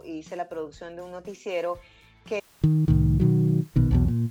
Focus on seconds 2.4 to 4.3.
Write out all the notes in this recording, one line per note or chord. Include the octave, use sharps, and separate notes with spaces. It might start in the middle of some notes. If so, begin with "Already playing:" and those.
D#3
C2 A2 D#3
B2 D#3 F#3
A#1 B2 D#3
B1 E2 B2
A#2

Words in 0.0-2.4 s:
hice la producción de un noticiero que